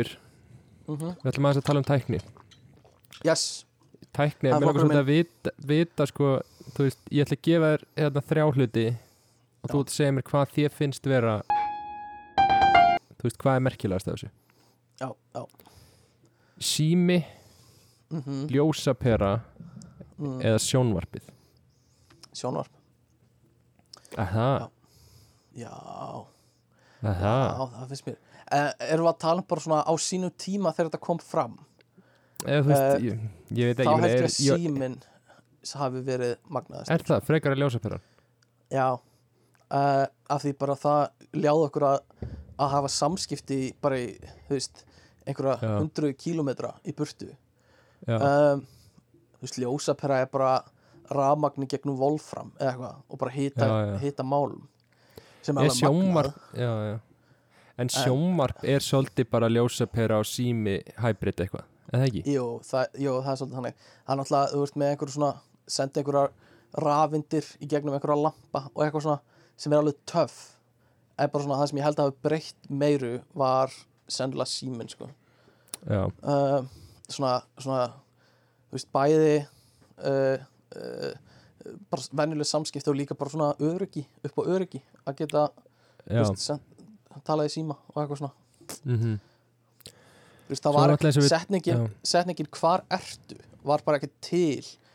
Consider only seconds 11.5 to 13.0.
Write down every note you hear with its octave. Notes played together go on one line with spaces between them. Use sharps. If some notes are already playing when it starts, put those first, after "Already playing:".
Already playing: G#5
G5
G5
G5
F5